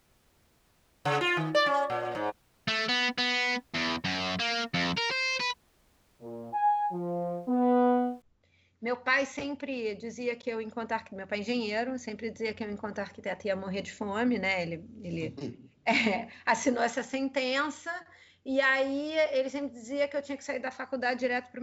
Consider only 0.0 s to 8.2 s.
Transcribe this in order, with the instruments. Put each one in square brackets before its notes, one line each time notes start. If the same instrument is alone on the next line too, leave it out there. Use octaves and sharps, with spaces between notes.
[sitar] C#3
F4
D#3
D5
C#4
A#2
G#2
[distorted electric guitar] A3
B3
B3
E2
F#2
A#3
F2
A#4
C5
B4
[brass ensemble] A#2
G#5
F3
B3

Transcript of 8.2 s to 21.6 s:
Meu pai sempre dizia que eu, enquanto arquiteto, meu pai é engenheiro, sempre dizia que eu, enquanto arquiteto, ia morrer de fome, né? Ele, ele é, assinou essa sentença e aí ele sempre dizia que eu tinha que sair da faculdade direto para o